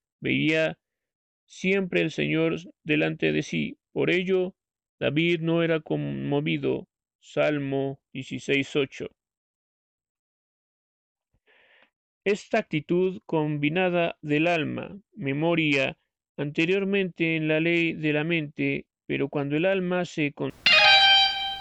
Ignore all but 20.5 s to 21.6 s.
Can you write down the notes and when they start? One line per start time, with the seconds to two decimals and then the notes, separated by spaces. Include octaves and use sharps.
20.67 F5
20.73 D#5
20.79 G#5
20.85 G5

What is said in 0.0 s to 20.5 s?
veía siempre el Señor delante de sí. Por ello, David no era conmovido. Salmo 16.8. Esta actitud combinada del alma, memoria, anteriormente en la ley de la mente, pero cuando el alma se